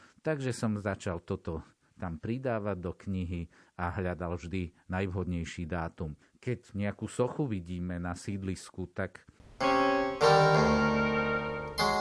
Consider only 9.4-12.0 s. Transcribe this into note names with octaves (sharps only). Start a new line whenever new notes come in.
C3 C#4
D3 D#3 G3 C4 D#4 A#4
D2 A2
F#3 G#3 C6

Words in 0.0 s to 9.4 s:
Takže som začal toto tam pridávať do knihy a hľadal vždy najvhodnejší dátum. Keď nejakú sochu vidíme na sídlisku, tak